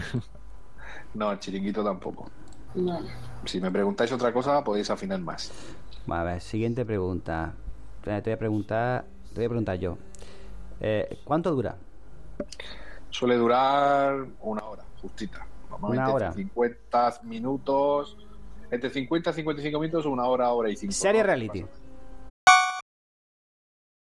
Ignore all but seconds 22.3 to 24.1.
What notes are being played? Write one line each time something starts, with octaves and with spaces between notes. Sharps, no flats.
F#5 C#6 D6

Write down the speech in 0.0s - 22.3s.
No, el chiringuito tampoco. Vale. Si me preguntáis otra cosa, podéis afinar más. Vale, a ver, siguiente pregunta. Te voy a preguntar, te voy a preguntar yo. Eh, ¿Cuánto dura? Suele durar una hora, justita. Normalmente Una hora. entre 50 minutos. Entre 50 y 55 minutos, una hora, hora y 5. Serie reality.